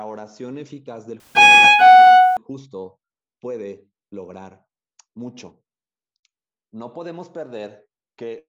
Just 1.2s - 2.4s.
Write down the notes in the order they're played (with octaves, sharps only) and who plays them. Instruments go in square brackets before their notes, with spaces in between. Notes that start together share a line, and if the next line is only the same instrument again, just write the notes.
[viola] G#5
F#5